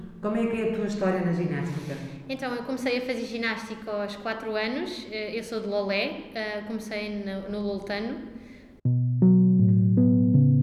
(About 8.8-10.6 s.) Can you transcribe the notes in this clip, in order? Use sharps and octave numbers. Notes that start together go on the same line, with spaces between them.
B2
F#3
A2
B3
C#3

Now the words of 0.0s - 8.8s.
como é que é a tua história na ginástica? Então, eu comecei a fazer ginástica aos 4 anos, eu sou de Lolé, comecei no, no